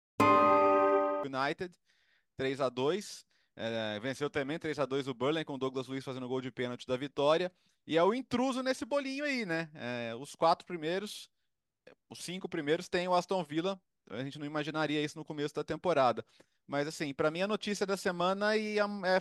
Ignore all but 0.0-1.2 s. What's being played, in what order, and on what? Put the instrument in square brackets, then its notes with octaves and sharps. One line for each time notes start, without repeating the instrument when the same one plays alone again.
[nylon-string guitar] D4 [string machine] G4 [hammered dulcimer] C6 [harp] D#6